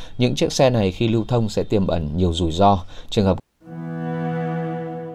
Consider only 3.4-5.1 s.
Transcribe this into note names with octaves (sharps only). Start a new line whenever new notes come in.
E3 B3